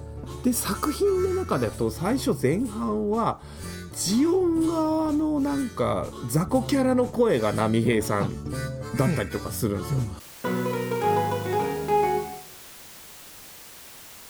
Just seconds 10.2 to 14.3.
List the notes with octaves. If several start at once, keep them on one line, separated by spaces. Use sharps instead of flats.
B2 F#3 B3 B4
B4
A#4
A#4
G#2 D#3 F#3 A#3 G#4
B4
B4
F#4
G#4
D#2 C#3 G#3 A#4
G#4
F#4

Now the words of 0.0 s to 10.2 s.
で作品の中だと最初前半はジオン側のなんか雑魚キャラの声が波平さんだったりとかするんですよ、